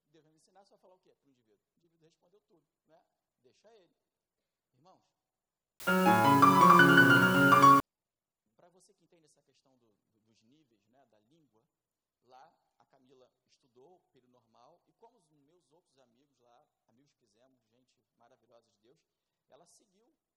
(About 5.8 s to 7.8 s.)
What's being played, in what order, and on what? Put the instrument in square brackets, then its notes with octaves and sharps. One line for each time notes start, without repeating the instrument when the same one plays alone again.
[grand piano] F#3 F6
A2 G#5
C#3 B5
F#3 D6
B5
F3 C#6
D6
C#3 F#6
F6
B2 F#6
F6
F#3
F6
C#3 F6
C#3 D6
C#6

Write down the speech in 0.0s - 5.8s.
Deus vai me ensinar, você vai falar o quê para o indivíduo? O indivíduo respondeu tudo, né? deixa ele. Irmãos,